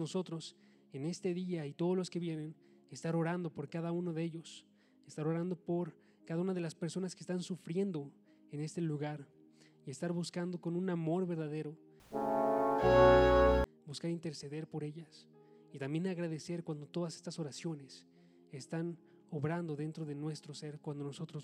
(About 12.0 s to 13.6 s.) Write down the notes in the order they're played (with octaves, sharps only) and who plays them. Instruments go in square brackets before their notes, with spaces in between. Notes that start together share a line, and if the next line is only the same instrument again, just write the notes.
[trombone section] D2 C#3 A3
[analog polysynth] B1 A4 [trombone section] F#3 C#4 F#4 [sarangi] C#5